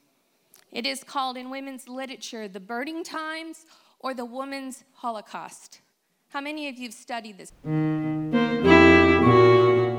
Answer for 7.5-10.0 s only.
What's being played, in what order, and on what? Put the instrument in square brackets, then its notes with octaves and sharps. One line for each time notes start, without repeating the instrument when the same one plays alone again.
[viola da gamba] D#3
A#3 C5
[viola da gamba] F2 E4 [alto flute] G4
[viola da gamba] A#2 A#3 F#4 [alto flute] C#6